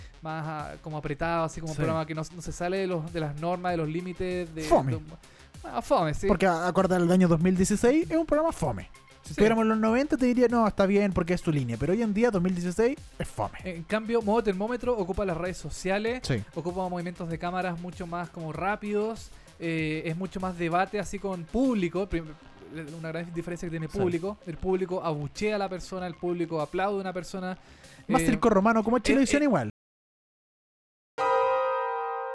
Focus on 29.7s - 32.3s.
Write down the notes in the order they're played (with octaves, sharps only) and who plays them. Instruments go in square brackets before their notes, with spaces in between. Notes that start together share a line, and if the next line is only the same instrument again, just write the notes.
[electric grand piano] A#4 C5 G5 B5 D#6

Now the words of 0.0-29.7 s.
más ah, como apretado, así como Sí. un programa que no, no se sale de, los, de las normas, de los límites. De, Fome. de- ah, fome, sí. Porque acuérdate del año 2016 es un programa fome. Si estuviéramos en los 90 te diría, no, está bien porque es tu línea. Pero hoy en día, 2016, es fome. En cambio, modo termómetro ocupa las redes sociales, Sí. ocupa movimientos de cámaras mucho más como rápidos, eh, es mucho más debate así con público. prim- Una gran diferencia que tiene público. El público abuchea a la persona, el público aplaude a una persona. Más eh, circo romano como es- Chilevisión es- igual.